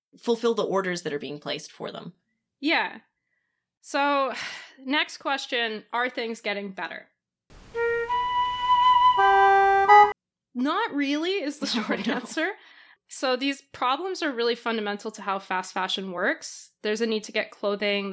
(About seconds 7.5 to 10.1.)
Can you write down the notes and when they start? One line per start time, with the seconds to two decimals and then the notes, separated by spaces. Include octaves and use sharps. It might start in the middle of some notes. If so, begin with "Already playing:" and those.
7.74 A#4
8.08 B5
9.18 G4
9.88 G#4 B5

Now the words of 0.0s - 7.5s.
fulfill the orders that are being placed for them. Yeah. So, next question, are things getting better?